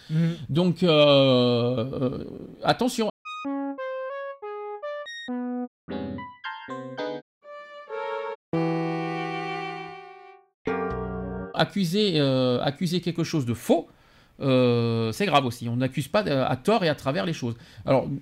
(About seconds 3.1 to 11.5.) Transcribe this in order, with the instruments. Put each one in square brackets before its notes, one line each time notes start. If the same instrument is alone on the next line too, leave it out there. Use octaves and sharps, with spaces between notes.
[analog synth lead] D#6
C#4
C5
C#5
G#4
D5
A#6
B3
[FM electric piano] F2 G#2 C3 G3 B3 C#4
B5
A5 A#5 C6 F6 G6 G#6
C3 B3 C5
D3 B3 D#4 G#4 F#5 G6
[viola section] D5
A4 A#4 C#5
[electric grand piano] E3 [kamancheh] F#4 G4
[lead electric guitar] F#2 [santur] A#3 G4 A#4 [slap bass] C4 [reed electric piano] A4
[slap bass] B1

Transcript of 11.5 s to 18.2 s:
accuser, euh, accuser quelque chose de faux, euh, c'est grave aussi. On n'accuse pas euh, à tort et à travers les choses. Alors, il